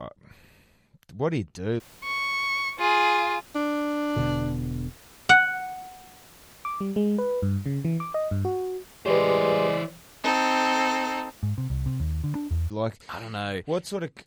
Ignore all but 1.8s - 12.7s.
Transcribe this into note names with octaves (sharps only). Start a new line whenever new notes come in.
C#6
F4 G#4
D4
E1 B2 D3
F#5
D6
G3
G#3
B4
G2
C#3
E3
D6
D#5
G2
F#4
E3 G#3 G4 B4 C5 D5
C4 D#4 A4
G#2
C3
C2
C3
D#2
D3
D4
E2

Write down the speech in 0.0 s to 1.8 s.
Uh, what do you do?